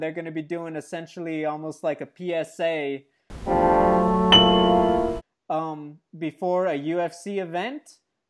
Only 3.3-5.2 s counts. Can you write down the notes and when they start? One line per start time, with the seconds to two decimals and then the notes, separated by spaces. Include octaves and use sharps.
3.47 E2 F3 G3 A3 D4
3.78 F#3
4.32 A#3 E4 F4 F#7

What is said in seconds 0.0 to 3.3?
they're going to be doing essentially almost like a PSA